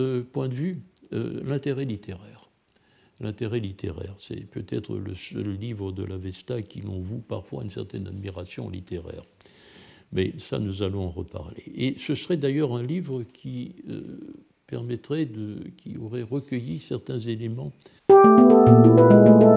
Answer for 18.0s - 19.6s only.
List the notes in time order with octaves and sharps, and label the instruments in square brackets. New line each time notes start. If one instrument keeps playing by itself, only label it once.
[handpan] G4
A3
B3
A4
A#2
E4
B4
G#3
A3
A4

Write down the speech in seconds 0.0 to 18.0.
point de vue, l'intérêt littéraire l'intérêt littéraire. C'est peut-être le seul livre de l'Avesta qui l'on voue parfois une certaine admiration littéraire. Mais ça, nous allons en reparler. Et ce serait d'ailleurs un livre qui euh, permettrait de, qui aurait recueilli certains éléments